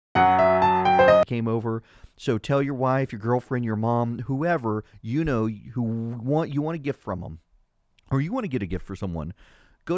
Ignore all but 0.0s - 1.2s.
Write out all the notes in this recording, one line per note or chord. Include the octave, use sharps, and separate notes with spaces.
F#2 F#3 F#5
E5
A5
G5
C5
D#5